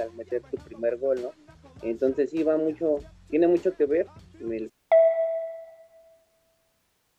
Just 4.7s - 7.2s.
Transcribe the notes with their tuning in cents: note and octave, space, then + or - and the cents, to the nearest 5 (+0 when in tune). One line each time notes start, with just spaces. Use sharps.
E5 -5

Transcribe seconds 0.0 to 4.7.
al meter tu primer gol, ¿no? Entonces sí va mucho, tiene mucho que ver el